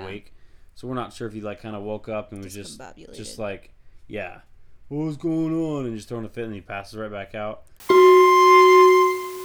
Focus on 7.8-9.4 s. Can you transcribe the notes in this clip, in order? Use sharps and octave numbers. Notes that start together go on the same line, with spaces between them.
F#4 C6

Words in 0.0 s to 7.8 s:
awake. So we're not sure if he like kind of woke up and was just just like yeah, what was going on, and just throwing a fit, and he passes right back out.